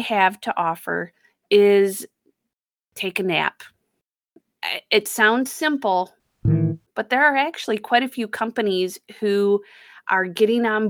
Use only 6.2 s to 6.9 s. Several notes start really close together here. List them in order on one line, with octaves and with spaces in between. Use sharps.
A2 D#3 E3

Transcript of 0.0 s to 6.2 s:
have to offer is take a nap it sounds simple,